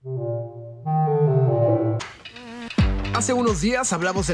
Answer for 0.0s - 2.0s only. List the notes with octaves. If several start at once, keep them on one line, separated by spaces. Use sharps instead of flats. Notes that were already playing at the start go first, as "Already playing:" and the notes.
C3
A#2
D#3
D3
C3
A#2
A#2
A2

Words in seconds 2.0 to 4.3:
Hace unos días hablamos de